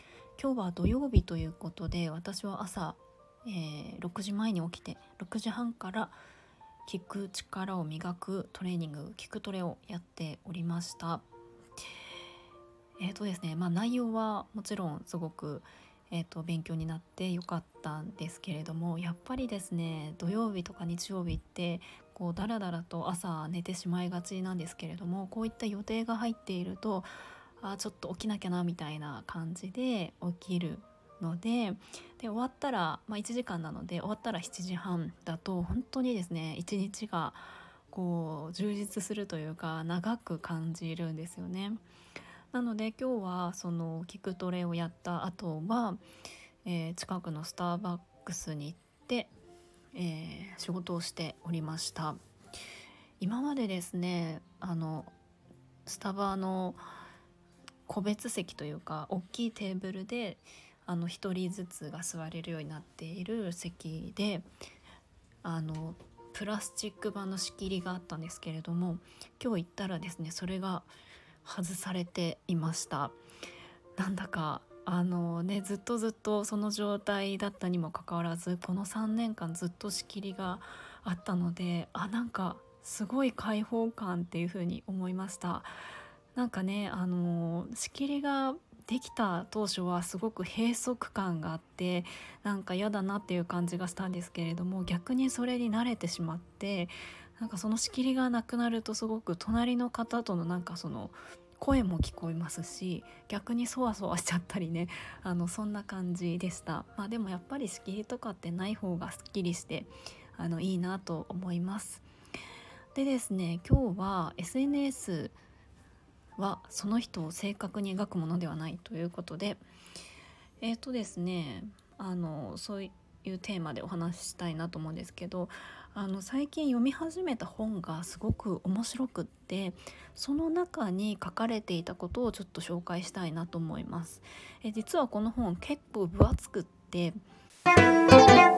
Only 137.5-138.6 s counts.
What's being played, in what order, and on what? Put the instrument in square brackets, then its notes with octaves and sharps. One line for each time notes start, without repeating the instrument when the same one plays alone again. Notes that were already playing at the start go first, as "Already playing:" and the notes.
[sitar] F4
[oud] B3 [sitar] E4
[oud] C4 [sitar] B4
[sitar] A4
[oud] B3 [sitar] G4
[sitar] F4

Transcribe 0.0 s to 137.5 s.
今日は土曜日ということで私は朝、えー、6時前に起きて6時半から 聞く力を磨くトレーニング聞くトレをやっておりました。えっ、ー、とですねまあ内容はもちろんすごくえーと、勉強になってよかったんですけれどもやっぱりですね土曜日とか日曜日ってこうダラダラと朝寝てしまいがちなんですけれどもこういった予定が入っているとあちょっと起きなきゃなみたいな感じで起きるので で終わったら、まあ、1時間なので終わったら7時半だと本当にですね一日が こう充実するというか長く感じるんですよね。なので今日はその聞くトレをやった後は、えー、近くのスターバックスに行って、えー、仕事をしておりました。今までですねあのスタバの個別席というか大きいテーブルで あの1人ずつが座れるようになっている席で あのプラスチック板の仕切りがあったんですけれども今日行ったらですねそれが外されていました。なんだかあのねずっとずっとその状態だったにもかかわらずこの3年間ずっと仕切りが あったのであなんかすごい開放感っていう風に思いました。なんかねあの仕切りができた当初はすごく閉塞感があってなんか嫌だなっていう感じがしたんですけれども逆にそれに慣れてしまってなんかその仕切りがなくなるとすごく隣の方とのなんかその声も聞こえますし逆にそわそわしちゃったりね。あのそんな感じでした。まあでもやっぱり仕切りとかってない方がすっきりしてあのいいなと思います。でですね今日は SNS はその人を正確に描くものではないということでえっ、ー、とですねあのそういいうテーマでお話ししたいなと思うんですけどあの最近読み始めた本がすごく面白くってその中に書かれていたことをちょっと紹介したいなと思います。え実はこの本結構分厚くって